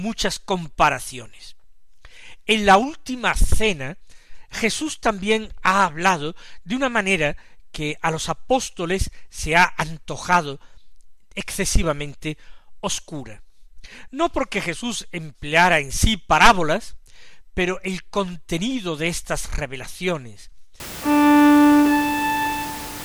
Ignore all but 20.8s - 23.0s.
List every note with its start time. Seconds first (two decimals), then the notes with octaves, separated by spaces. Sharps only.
21.04 D4
21.88 A5